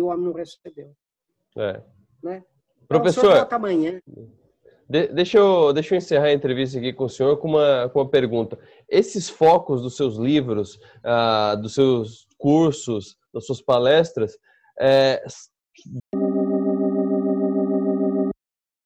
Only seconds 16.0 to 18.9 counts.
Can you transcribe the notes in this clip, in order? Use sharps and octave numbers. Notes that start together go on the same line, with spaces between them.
G3 C4 C#4 G4 D#5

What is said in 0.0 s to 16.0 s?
o homem não recebeu. É. Né? Professor, então, amanhã. De, deixa, eu, deixa eu encerrar a entrevista aqui com o senhor com uma, com uma pergunta. Esses focos dos seus livros, ah, dos seus cursos, das suas palestras, é,